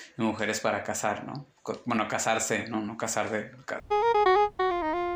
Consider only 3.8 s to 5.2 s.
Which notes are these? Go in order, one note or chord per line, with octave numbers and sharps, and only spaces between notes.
G#4
A#4
G#4
F#4
G#4
F#4
F4
D#4
F4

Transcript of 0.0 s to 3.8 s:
y mujeres para casar, ¿no? bueno, casarse, no, no casar de,